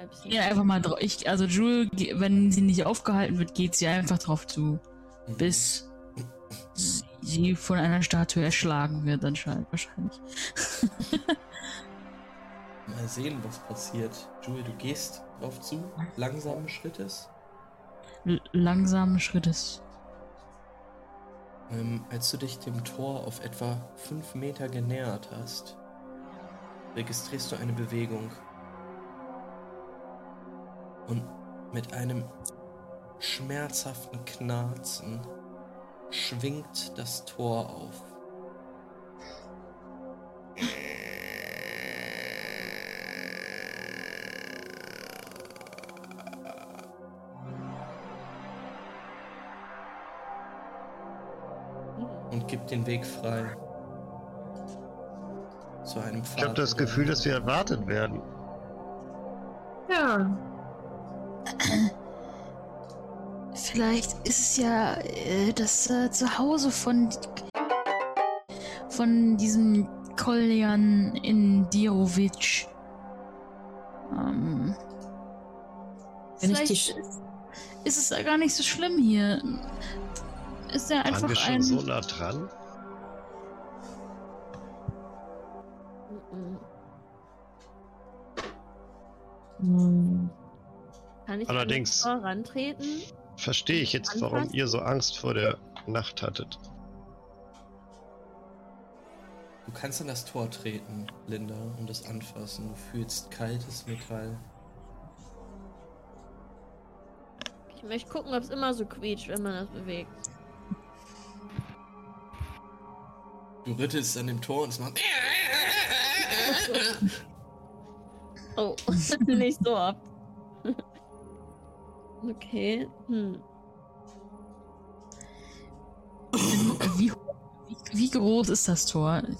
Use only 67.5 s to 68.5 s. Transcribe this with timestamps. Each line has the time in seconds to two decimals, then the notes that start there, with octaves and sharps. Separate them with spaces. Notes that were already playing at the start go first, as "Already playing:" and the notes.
67.55 A3 A#3 D4 D#4
67.69 C3 B4 F#5 C6
67.86 G3 C5 B5
68.00 C3 C5
68.17 G4 G#4 C#5 D#5